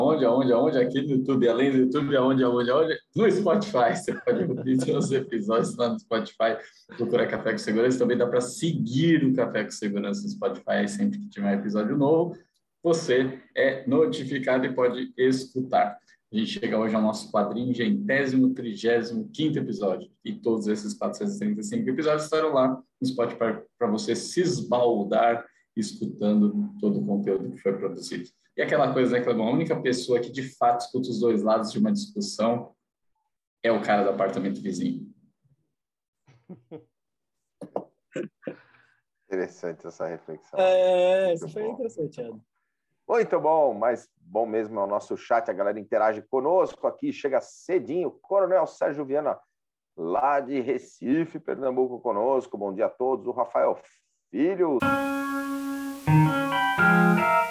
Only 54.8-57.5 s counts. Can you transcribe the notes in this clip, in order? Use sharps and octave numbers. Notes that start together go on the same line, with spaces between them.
C#4
D#3
C#4
G5 B5
F3 G#3 G5 F6
A#4 E5 F5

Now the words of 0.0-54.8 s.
onde, aonde, aonde, aqui no YouTube, além do YouTube, aonde, aonde, aonde, no Spotify. Você pode ouvir todos os episódios lá no Spotify, procura Café com Segurança. Também dá para seguir o Café com Segurança no Spotify sempre que tiver episódio novo. Você é notificado e pode escutar. A gente chega hoje ao nosso quadringentésimo, trigésimo, quinto episódio. E todos esses 435 episódios estarão lá no Spotify para você se esbaldar escutando todo o conteúdo que foi produzido. E aquela coisa, né, Clebão? A única pessoa que de fato escuta os dois lados de uma discussão é o cara do apartamento vizinho. Interessante essa reflexão. É, isso foi interessante, Ed. Muito bom, mas bom mesmo é o nosso chat, a galera interage conosco aqui, chega cedinho, Coronel Sérgio Viana, lá de Recife, Pernambuco, conosco, bom dia a todos, o Rafael Filho,